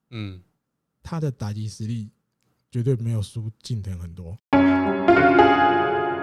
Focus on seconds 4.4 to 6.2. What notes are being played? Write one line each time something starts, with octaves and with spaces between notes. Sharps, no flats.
F#2 C#4
G3
F4
D3 F#4
G#4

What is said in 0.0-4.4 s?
嗯，他的打击实力绝对没有输近藤很多。